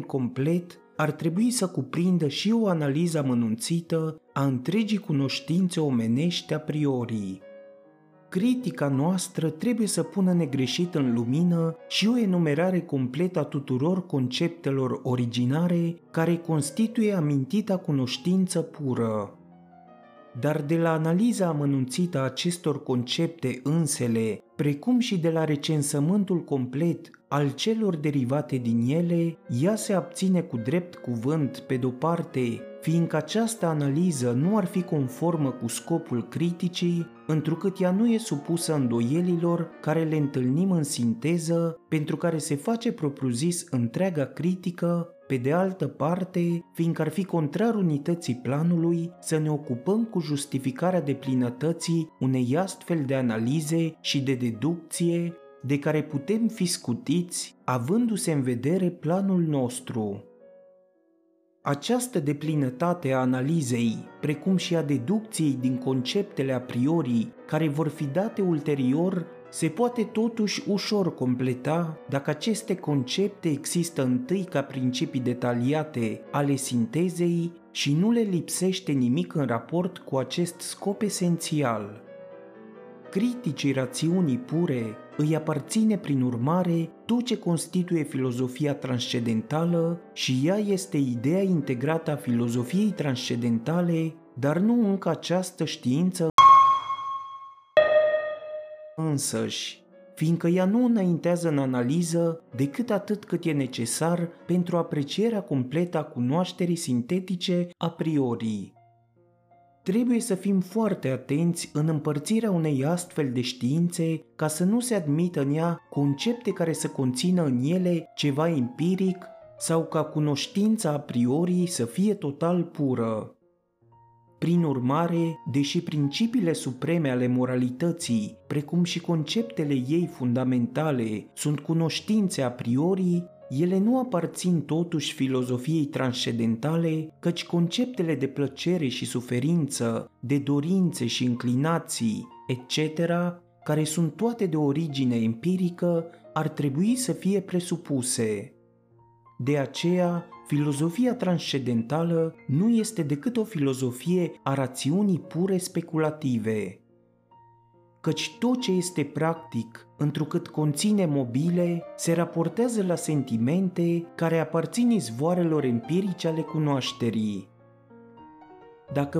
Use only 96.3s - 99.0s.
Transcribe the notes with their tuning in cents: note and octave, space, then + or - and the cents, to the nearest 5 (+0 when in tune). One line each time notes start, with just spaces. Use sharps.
C#6 -35
D#5 -20